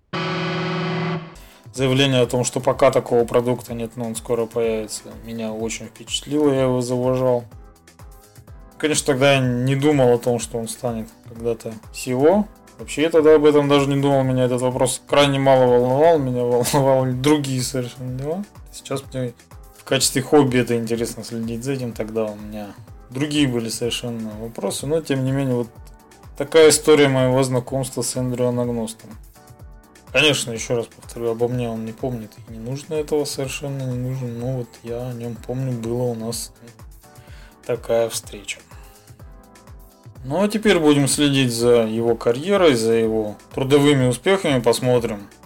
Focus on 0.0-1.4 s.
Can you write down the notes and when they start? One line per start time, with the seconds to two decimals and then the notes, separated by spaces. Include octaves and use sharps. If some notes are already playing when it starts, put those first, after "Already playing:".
0.14 E3 F#3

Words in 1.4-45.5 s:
заявление о том, что пока такого продукта нет, но он скоро появится, меня очень впечатлило, я его завожал. Конечно, тогда я не думал о том, что он станет когда-то SEO. Вообще я тогда об этом даже не думал, меня этот вопрос крайне мало волновал, меня волновали другие совершенно дела. Сейчас мне в качестве хобби это интересно следить за этим, тогда у меня другие были совершенно вопросы, но тем не менее вот такая история моего знакомства с Эндрю Анагностом. Конечно, еще раз повторю, обо мне он не помнит и не нужно этого совершенно не нужно, но вот я о нем помню, была у нас такая встреча. Ну а теперь будем следить за его карьерой, за его трудовыми успехами, посмотрим,